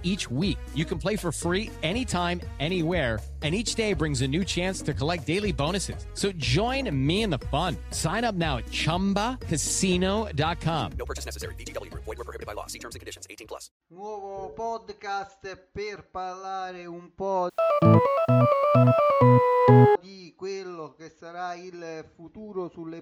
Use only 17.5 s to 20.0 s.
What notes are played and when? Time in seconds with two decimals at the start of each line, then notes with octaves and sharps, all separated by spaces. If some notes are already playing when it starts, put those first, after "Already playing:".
17.58 E5
17.70 D5
17.82 A2 E3 D5
17.94 B4
18.05 C#5
18.17 E5
18.28 B2 E5
18.41 D5
18.52 C#5
18.63 D5
18.75 B2 E5
18.87 E5
18.98 D5
19.10 C#5
19.21 B2 B4
19.68 B2 G#4